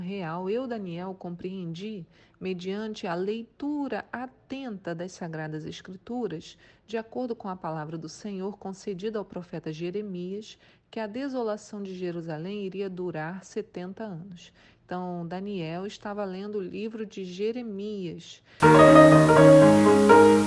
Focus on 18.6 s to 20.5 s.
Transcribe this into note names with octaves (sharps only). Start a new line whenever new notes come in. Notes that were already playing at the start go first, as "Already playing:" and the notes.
D#2 A#4
C#5
D#5
D#3 C#4
D#5
D#2 D#5
A#4
D#3 C#4 C#5
G#2
G#3 C#4
G#2 A#4